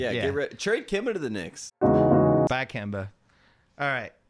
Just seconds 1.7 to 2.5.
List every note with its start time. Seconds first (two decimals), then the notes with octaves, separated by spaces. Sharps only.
1.81 E2 C#3 G#3 D#4 F#4
2.10 E2 C#3 G#3 D#4 F#4